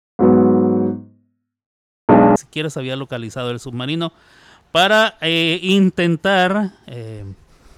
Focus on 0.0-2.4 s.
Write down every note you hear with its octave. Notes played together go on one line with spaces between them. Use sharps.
G#2 F#3 B3
B1 B2 G#3 D4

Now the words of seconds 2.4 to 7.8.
siquiera se había localizado el submarino, para eh, intentar eh,